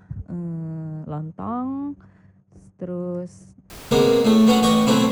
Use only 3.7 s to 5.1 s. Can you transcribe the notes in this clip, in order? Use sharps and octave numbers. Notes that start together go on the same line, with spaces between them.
C3 G#3 A#3 B3
A2 A3
F#3 B3 C#4 F#5
A1 B3 G4 D#5 C#6
B2 F#3 A3 C4 E4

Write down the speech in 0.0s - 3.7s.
eh, lontong terus